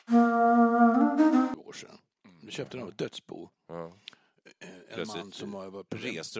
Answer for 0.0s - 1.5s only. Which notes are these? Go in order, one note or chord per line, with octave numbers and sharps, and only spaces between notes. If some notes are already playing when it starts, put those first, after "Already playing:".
A#3
C4
D4
D#4
C4